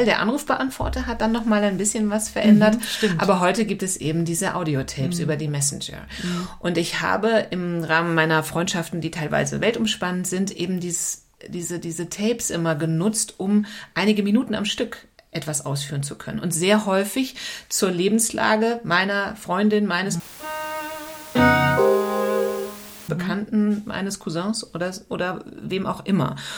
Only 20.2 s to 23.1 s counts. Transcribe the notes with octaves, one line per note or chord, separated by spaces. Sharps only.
D#4
F2 C#3 B3 D#4 F#5
G#3 G4 A#4 C5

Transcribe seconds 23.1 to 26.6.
Bekannten, meines Cousins oder, oder wem auch immer.